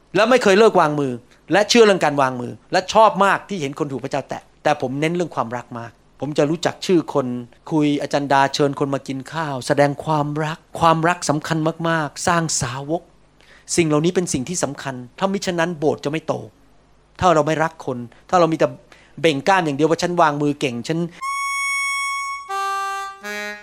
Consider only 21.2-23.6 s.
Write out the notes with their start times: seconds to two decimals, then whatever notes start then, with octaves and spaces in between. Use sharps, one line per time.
21.23 C#6
22.50 G4
23.24 G#3